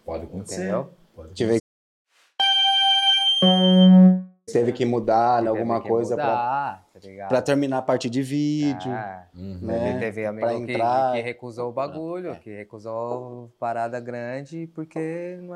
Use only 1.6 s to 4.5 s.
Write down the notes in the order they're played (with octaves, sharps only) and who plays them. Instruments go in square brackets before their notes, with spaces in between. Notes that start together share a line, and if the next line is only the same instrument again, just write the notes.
[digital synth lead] G5 [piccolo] G7
[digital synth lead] F#3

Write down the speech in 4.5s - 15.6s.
teve que mudar Teve alguma que coisa pra, mudar, tá terminar a parte de vídeo. É. Uhum. né? Teve amigo que, entrar. que recusou o bagulho, que recusou parada grande porque não